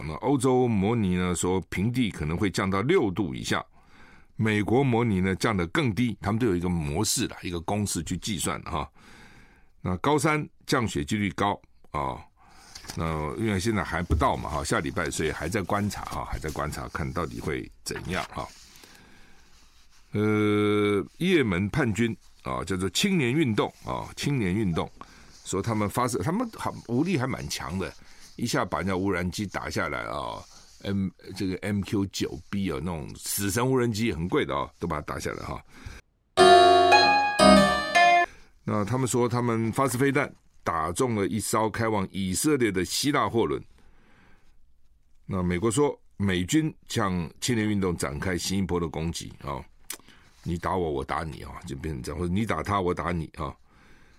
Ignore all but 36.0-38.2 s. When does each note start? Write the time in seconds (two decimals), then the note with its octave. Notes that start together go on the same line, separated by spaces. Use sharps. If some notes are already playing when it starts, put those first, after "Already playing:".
36.38 F#2 F4
36.92 G#5
37.39 C2 D#4 B5
37.57 D5
37.95 F4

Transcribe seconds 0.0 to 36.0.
那欧洲模拟呢说平地可能会降到六度以下。美国模拟呢降得更低，他们都有一个模式的一个公式去计算哈。那高山降雪几率高啊、那因为现在还不到嘛哈，下礼拜所以还在观察哈，还在观察看到底会怎样哈。呃，叶门叛军啊、叫做青年运动啊、青年运动说他们发射，他们还武力还蛮强的，一下把人家无人机打下来啊。M 这个 MQ 九 B 啊，那种死神无人机很贵的啊，都把它打下来哈。